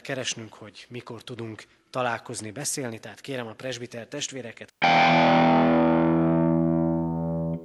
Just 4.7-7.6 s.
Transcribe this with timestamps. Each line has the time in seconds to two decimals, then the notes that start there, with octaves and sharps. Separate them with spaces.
4.84 E2 F5 G5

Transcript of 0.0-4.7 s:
keresnünk, hogy mikor tudunk találkozni, beszélni, tehát kérem a presbiter testvéreket,